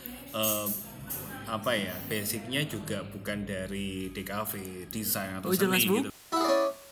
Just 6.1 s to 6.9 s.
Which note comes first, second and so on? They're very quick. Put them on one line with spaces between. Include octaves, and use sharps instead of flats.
E4 F#5 G#4 D5 C#4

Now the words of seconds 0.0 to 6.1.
eh, apa ya basicnya juga bukan dari DKV desain atau Oh, seni gitu bukan.